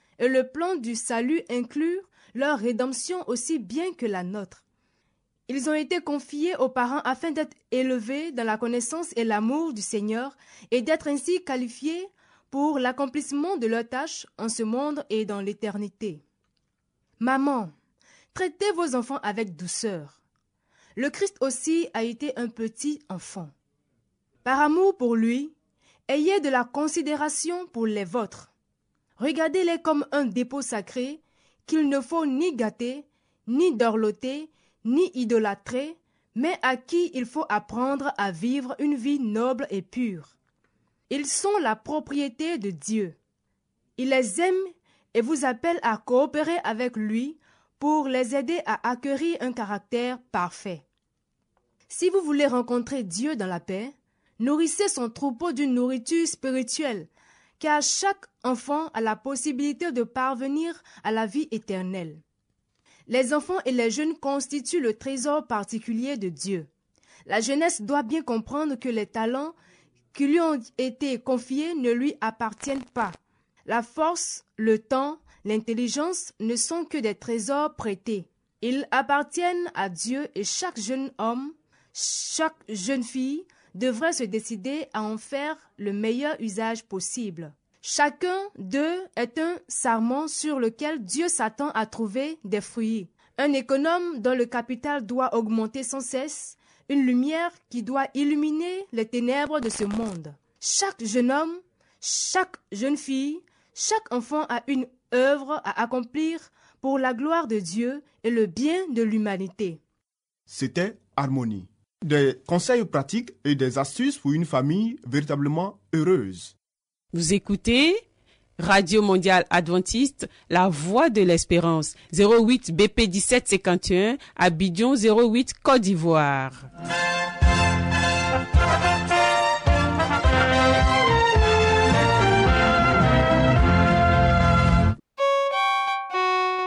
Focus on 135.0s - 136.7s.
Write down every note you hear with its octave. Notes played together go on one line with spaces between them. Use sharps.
C#5
G5 C#6
F#4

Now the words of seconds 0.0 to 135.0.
et le plan du salut inclut leur rédemption aussi bien que la nôtre. Ils ont été confiés aux parents afin d'être élevés dans la connaissance et l'amour du Seigneur et d'être ainsi qualifiés pour l'accomplissement de leurs tâches en ce monde et dans l'éternité. Maman, traitez vos enfants avec douceur. Le Christ aussi a été un petit enfant. Par amour pour lui, ayez de la considération pour les vôtres. Regardez-les comme un dépôt sacré qu'il ne faut ni gâter, ni dorloter, ni idolâtrer, mais à qui il faut apprendre à vivre une vie noble et pure. Ils sont la propriété de Dieu. Il les aime et vous appelle à coopérer avec lui pour les aider à acquérir un caractère parfait. Si vous voulez rencontrer Dieu dans la paix, nourrissez son troupeau d'une nourriture spirituelle, car chaque enfant a la possibilité de parvenir à la vie éternelle. Les enfants et les jeunes constituent le trésor particulier de Dieu. La jeunesse doit bien comprendre que les talents qui lui ont été confiés ne lui appartiennent pas. La force, le temps, l'intelligence ne sont que des trésors prêtés. Ils appartiennent à Dieu et chaque jeune homme, chaque jeune fille devrait se décider à en faire le meilleur usage possible. Chacun d'eux est un sarment sur lequel Dieu s'attend à trouver des fruits. Un économe dont le capital doit augmenter sans cesse, une lumière qui doit illuminer les ténèbres de ce monde. Chaque jeune homme, chaque jeune fille, chaque enfant a une œuvre à accomplir pour la gloire de Dieu et le bien de l'humanité. C'était Harmonie. Des conseils pratiques et des astuces pour une famille véritablement heureuse. Vous écoutez Radio Mondiale Adventiste, La Voix de l'Espérance, 08 BP 1751, Abidjan 08 Côte d'Ivoire.